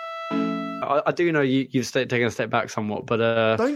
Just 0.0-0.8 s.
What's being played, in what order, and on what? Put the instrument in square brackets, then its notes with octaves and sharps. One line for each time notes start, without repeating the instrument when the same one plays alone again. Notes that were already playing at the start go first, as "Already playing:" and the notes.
Already playing: [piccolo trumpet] E5
[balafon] F3 A3 C#4 E4 A4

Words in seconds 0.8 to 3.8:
I, I do know you, you've sta taken a step back somewhat, but uh, Don't